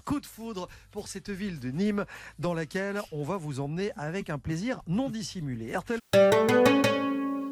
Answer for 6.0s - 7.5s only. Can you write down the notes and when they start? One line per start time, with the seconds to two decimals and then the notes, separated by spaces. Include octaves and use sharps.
6.13 G3
6.32 A3
6.49 B3
6.66 C#4
6.84 C#4